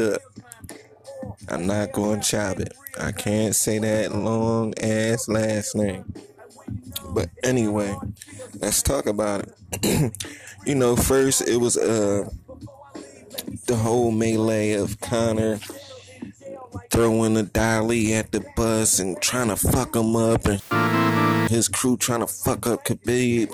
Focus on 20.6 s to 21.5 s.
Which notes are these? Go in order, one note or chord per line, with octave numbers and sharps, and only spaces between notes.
A2 E3 A#3 D4 F4
C4 E4
D4